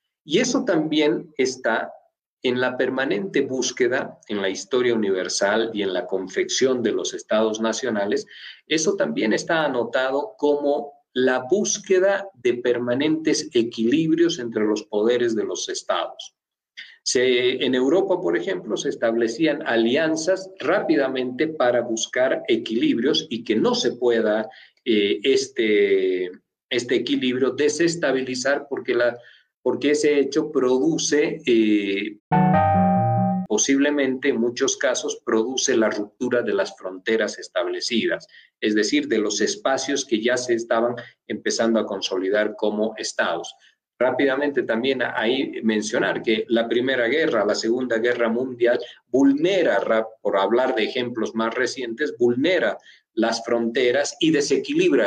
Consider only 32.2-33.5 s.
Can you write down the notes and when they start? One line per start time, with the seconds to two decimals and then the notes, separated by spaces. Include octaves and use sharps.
32.31 D#3 F#3 F#5 A5
32.54 G2 D#5 G5
32.75 F#3
32.96 A#2
33.17 F#3